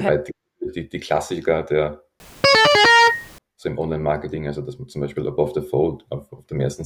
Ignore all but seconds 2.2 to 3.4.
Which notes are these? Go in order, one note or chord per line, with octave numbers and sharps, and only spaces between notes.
C#5
A4
D5
G#4
A#4